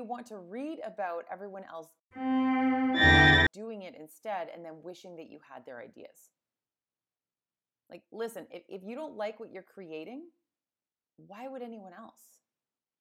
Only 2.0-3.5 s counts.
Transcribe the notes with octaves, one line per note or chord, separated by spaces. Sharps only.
C4
E2 D3 E4 G5 A6 A#6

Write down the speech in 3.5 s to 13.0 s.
doing it instead and then wishing that you had their ideas? Like, listen, if, if you don't like what you're creating, why would anyone else?